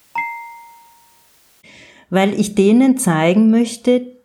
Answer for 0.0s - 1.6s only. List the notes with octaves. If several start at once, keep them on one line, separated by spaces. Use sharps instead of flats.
A#5 C7